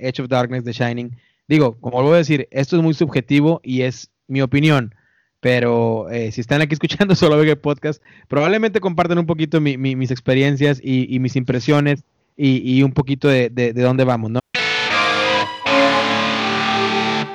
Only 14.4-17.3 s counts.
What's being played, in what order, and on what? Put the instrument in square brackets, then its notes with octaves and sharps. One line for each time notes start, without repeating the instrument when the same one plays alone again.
[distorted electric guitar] B3 A4
[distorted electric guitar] G#2 A#3 [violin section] C5 D6 D#6
[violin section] B5
[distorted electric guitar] A2 D3 [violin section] C#4 F5 C6
[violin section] G4